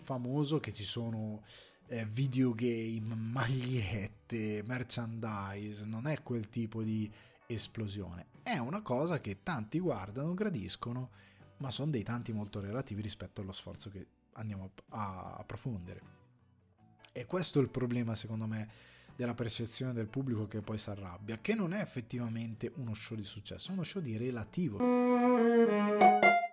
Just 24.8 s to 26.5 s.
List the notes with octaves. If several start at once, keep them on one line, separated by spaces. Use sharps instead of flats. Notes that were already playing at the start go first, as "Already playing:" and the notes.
Already playing: B3
A#3
G#3
F#5
F5